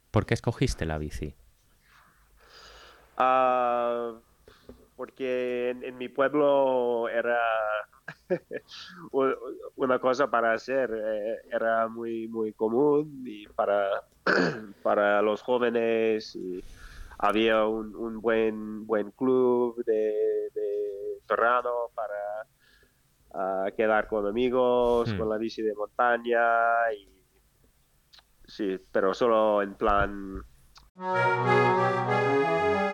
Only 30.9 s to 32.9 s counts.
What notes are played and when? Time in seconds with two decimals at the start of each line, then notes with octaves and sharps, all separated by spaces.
30.98 F#3
31.14 B2 A#4
31.29 B2
31.45 F#3 G#4
31.61 F#3
31.76 B2 G4
31.92 B2
32.08 G3 G#4
32.23 C#3
32.39 E3
32.55 F#2
32.71 G3